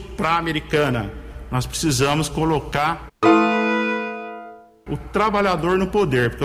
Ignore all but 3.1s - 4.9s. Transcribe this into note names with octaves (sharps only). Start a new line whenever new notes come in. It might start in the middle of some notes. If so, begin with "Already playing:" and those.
A3 E4 B4 F5 C6 D#6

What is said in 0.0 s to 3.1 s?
para a americana? Nós precisamos colocar